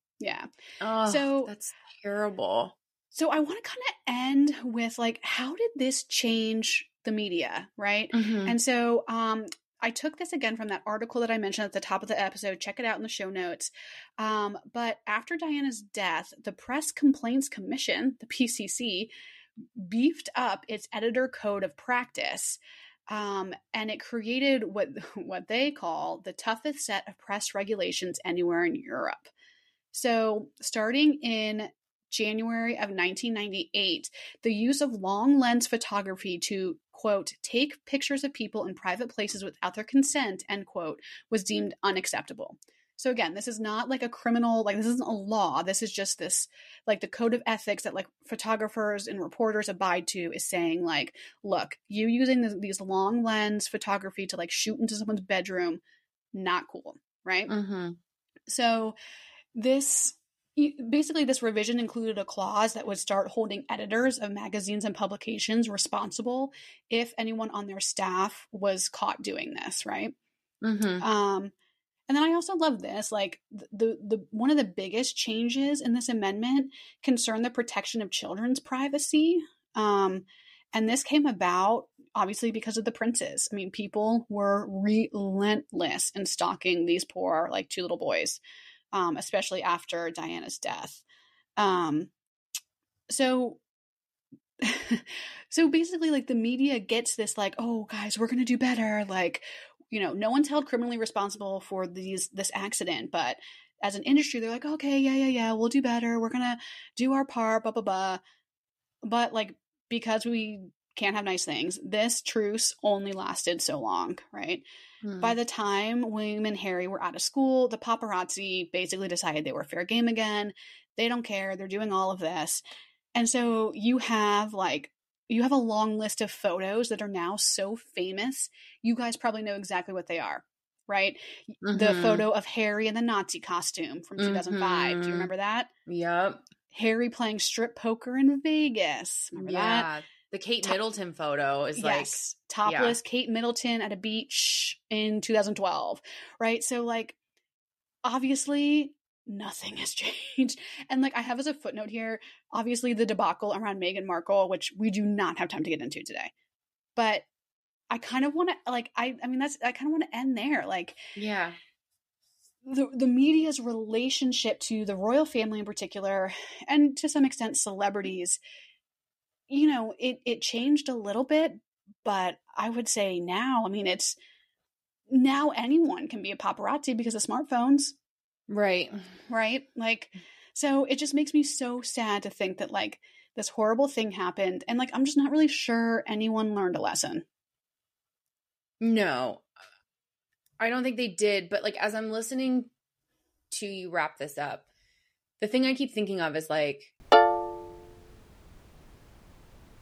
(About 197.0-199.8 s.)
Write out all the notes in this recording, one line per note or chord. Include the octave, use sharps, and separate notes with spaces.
F4 A4 D5